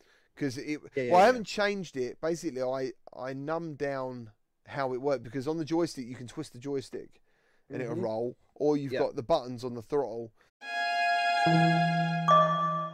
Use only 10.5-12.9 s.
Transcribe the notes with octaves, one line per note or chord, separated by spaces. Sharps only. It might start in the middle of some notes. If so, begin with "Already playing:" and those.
F5 G#5
E3
D#5 D6